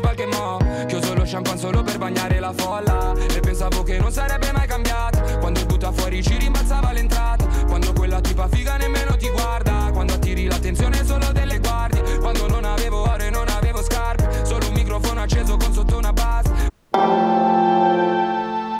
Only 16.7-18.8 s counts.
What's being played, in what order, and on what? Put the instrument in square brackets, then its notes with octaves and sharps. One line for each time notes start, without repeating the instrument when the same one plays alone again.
[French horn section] A2 E3 F3 [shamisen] G3 [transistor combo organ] A3 [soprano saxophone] G5